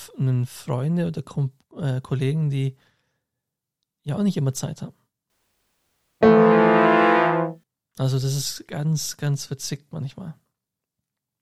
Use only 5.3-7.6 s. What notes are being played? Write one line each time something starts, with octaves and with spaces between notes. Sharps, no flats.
E3 F3 A3